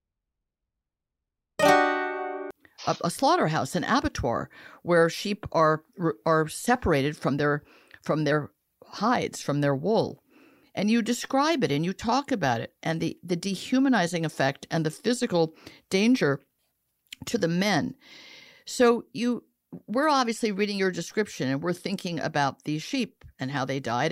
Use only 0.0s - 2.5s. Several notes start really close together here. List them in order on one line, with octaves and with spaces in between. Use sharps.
D#5 D4 G4 F#4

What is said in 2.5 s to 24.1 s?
a, a, slaughterhouse, an abattoir, where sheep are are separated from their from their hides, from their wool, and you describe it and you talk about it and the, the dehumanizing effect and the physical danger to the men. So you we're obviously reading your description and we're thinking about these sheep and how they died